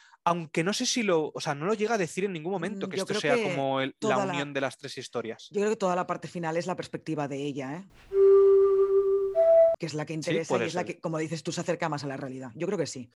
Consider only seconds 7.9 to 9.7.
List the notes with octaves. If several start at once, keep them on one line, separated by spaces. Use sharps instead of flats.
G4
E5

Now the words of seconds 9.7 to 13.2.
que es la que interesa y es la que, como dices tú, se acerca más a la realidad. Yo creo que sí.